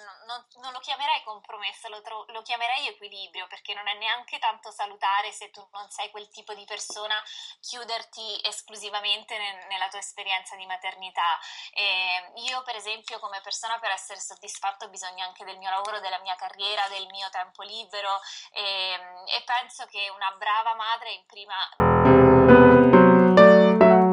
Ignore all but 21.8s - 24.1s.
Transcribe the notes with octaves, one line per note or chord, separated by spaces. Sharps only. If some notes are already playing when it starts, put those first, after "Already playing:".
Already playing: E1
C3
B3 B4
F#3 C5
A3 D5
F#3 E5
F#5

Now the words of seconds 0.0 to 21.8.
non, non lo chiamerei compromesso, lo, tro- lo, chiamerei equilibrio, perché non è neanche tanto salutare se tu non sei quel tipo di persona chiuderti esclusivamente ne- nella tua esperienza di maternità. E io, per esempio, come persona per essere soddisfatto ho bisogno anche del mio lavoro, della mia carriera, del mio tempo libero e, e penso che una brava madre in prima,